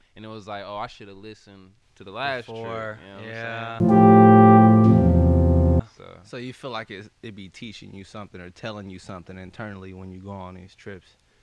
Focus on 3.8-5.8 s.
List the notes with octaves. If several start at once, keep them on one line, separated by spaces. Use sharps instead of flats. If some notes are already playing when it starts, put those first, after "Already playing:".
Already playing: A2 F3
G4
E2 C3 F3